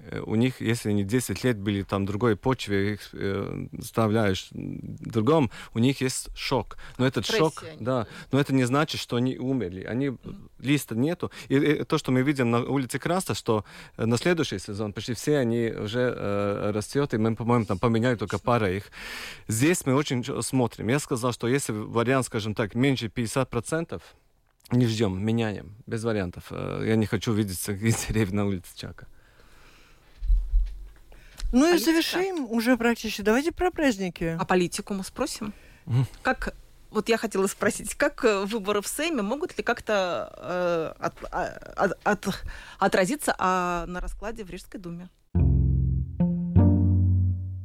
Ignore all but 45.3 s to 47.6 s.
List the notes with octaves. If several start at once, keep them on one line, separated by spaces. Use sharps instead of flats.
C2 F2
F3
F#2 F3 A#3 D4